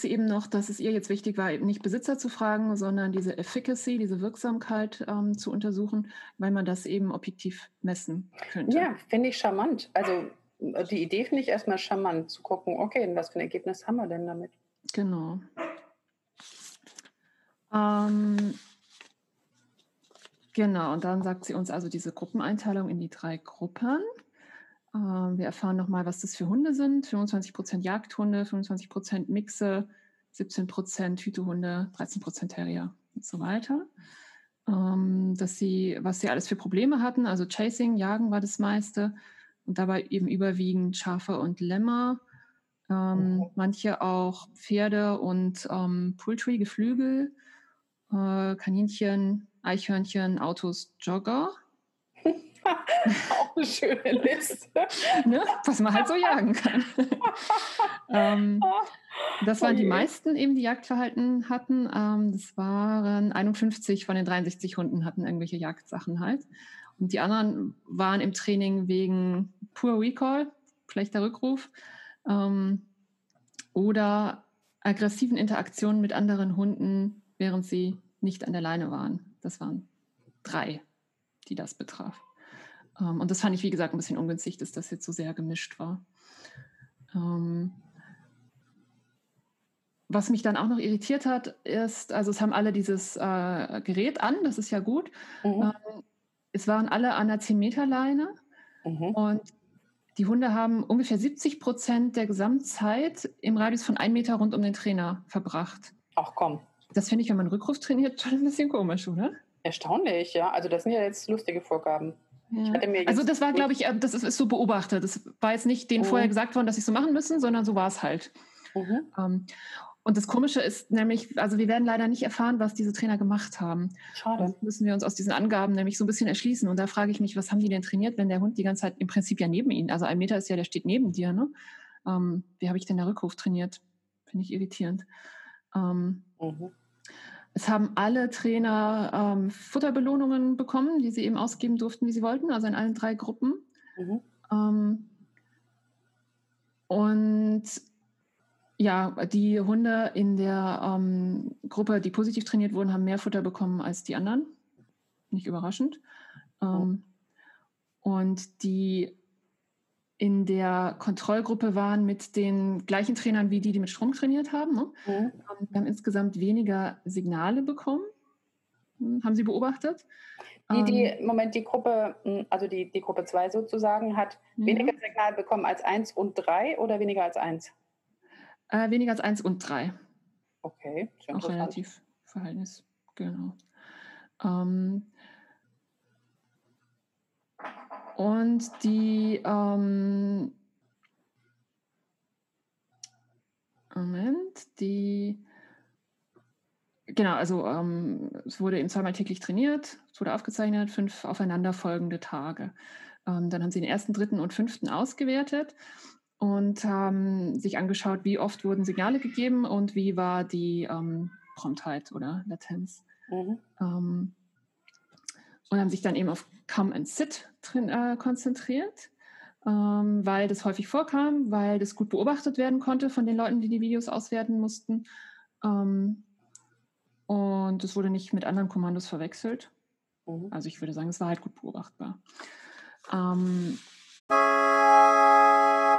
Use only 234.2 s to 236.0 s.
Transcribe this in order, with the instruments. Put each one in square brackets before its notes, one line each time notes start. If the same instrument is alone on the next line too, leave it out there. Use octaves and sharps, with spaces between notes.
[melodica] C#4 G#4 E5 G#5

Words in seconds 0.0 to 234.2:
sie eben noch, dass es ihr jetzt wichtig war, eben nicht Besitzer zu fragen, sondern diese Efficacy, diese Wirksamkeit ähm, zu untersuchen, weil man das eben objektiv messen könnte. Ja, finde ich charmant. Also die Idee finde ich erstmal charmant, zu gucken, okay, was für ein Ergebnis haben wir denn damit? Genau. Ähm, genau, und dann sagt sie uns also diese Gruppeneinteilung in die drei Gruppen. Ähm, wir erfahren nochmal, was das für Hunde sind. 25% Jagdhunde, 25% Mixe, 17% Hütehunde, 13% Terrier und so weiter. Ähm, dass sie, was sie alles für Probleme hatten, also Chasing, Jagen war das meiste, und dabei eben überwiegend Schafe und Lämmer, ähm, mhm. manche auch Pferde und ähm, Poultry, Geflügel, äh, Kaninchen, Eichhörnchen, Autos, Jogger. auch eine schöne Liste. ne? Was man halt so jagen kann. ähm, das waren die meisten eben, die Jagdverhalten hatten. Ähm, das waren 51 von den 63 Hunden hatten irgendwelche Jagdsachen halt. Und die anderen waren im Training wegen Poor Recall, schlechter Rückruf, ähm, oder aggressiven Interaktionen mit anderen Hunden, während sie nicht an der Leine waren. Das waren drei, die das betraf. Ähm, und das fand ich, wie gesagt, ein bisschen ungünstig, dass das jetzt so sehr gemischt war. Ähm, was mich dann auch noch irritiert hat, ist, also es haben alle dieses äh, Gerät an, das ist ja gut. Mhm. Ähm, es waren alle an der 10-Meter-Leine mhm. und die Hunde haben ungefähr 70 Prozent der Gesamtzeit im Radius von einem Meter rund um den Trainer verbracht. Ach komm. Das finde ich, wenn man Rückruf trainiert, schon ein bisschen komisch, oder? Erstaunlich, ja. Also das sind ja jetzt lustige Vorgaben. Ja. also das war, glaube ich, äh, das ist, ist, so beobachtet. Das war jetzt nicht denen mhm. vorher gesagt worden, dass sie so machen müssen, sondern so war es halt. Mhm. Um, und das Komische ist nämlich, also wir werden leider nicht erfahren, was diese Trainer gemacht haben. Schade. Das müssen wir uns aus diesen Angaben nämlich so ein bisschen erschließen. Und da frage ich mich, was haben die denn trainiert, wenn der Hund die ganze Zeit im Prinzip ja neben ihnen, also ein Meter ist ja, der steht neben dir, ne? Ähm, wie habe ich denn der Rückruf trainiert? Finde ich irritierend. Ähm, mhm. Es haben alle Trainer ähm, Futterbelohnungen bekommen, die sie eben ausgeben durften, wie sie wollten, also in allen drei Gruppen. Mhm. Ähm, und ja, die Hunde in der ähm, Gruppe, die positiv trainiert wurden, haben mehr Futter bekommen als die anderen. Nicht überraschend. Ähm, und die in der Kontrollgruppe waren mit den gleichen Trainern wie die, die mit Strom trainiert haben. Ne? Mhm. Ähm, haben insgesamt weniger Signale bekommen. Hm, haben Sie beobachtet? Die, die, ähm, Moment, die Gruppe, hm, also die, die Gruppe 2 sozusagen, hat ja. weniger Signale bekommen als 1 und 3 oder weniger als 1? Äh, weniger als 1 und 3. Okay, sehr Auch relativ Verhältnis, genau. Ähm, und die ähm, Moment, die genau, also ähm, es wurde eben zweimal täglich trainiert, es wurde aufgezeichnet, fünf aufeinanderfolgende Tage. Ähm, dann haben sie den ersten, dritten und fünften ausgewertet und haben sich angeschaut, wie oft wurden Signale gegeben und wie war die ähm, Promptheit oder Latenz. Mhm. Ähm, und haben sich dann eben auf Come and Sit drin, äh, konzentriert, ähm, weil das häufig vorkam, weil das gut beobachtet werden konnte von den Leuten, die die Videos auswerten mussten. Ähm, und es wurde nicht mit anderen Kommandos verwechselt. Mhm. Also ich würde sagen, es war halt gut beobachtbar. Ähm,